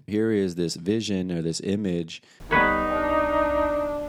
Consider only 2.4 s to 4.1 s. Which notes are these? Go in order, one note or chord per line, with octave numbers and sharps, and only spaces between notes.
B1 G3 B3 D#4 B4 C#5
D4